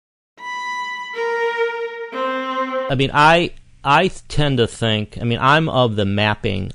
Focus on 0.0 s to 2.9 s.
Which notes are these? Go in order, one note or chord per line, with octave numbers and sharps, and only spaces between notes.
B5
A#4
C4